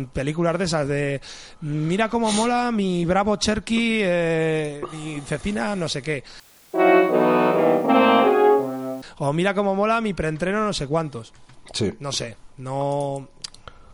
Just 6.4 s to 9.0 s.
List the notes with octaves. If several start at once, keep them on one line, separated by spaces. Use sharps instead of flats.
F3 F#3 D#4 E4 F#4
E3 F#3 B3 D#4 F#4 A4
D#2 B2 D#3 E3 G3
A#2 D#3 A3 A#3 C4
D#2 C#4 F#4 G#4
C3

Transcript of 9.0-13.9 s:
O mira cómo mola mi preentreno, no sé cuántos. Sí. No sé, no.